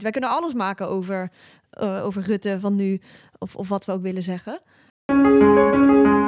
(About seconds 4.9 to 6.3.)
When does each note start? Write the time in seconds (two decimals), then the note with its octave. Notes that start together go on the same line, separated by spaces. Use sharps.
5.09 C#4
5.24 G#4
5.41 G#3
5.57 C#5
5.73 C#4
5.89 G#4
6.05 G#3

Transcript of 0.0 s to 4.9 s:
Wij kunnen alles maken over, eh, over Rutte van nu. Of, of wat we ook willen zeggen.